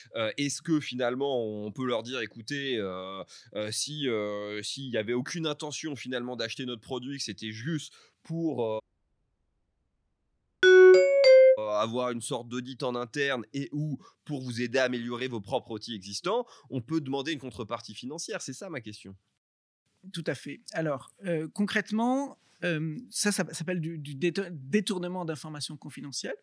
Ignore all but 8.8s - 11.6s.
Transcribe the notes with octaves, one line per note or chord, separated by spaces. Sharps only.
F#4
C#5
C5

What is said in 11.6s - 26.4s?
avoir une sorte d'audit en interne et ou pour vous aider à améliorer vos propres outils existants, on peut demander une contrepartie financière. C'est ça ma question. tout à fait. Alors, concrètement, euh, ça, ça s'appelle du, du détournement d'informations confidentielles.